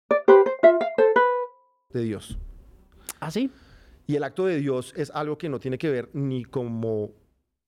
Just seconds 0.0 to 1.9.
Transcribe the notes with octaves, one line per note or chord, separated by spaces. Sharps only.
D5
G4 B4 C5
C5
F4 E5
F5
A4 C5
B4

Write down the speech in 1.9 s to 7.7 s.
de Dios. ¿Ah, sí? Y el acto de Dios es algo que no tiene que ver ni como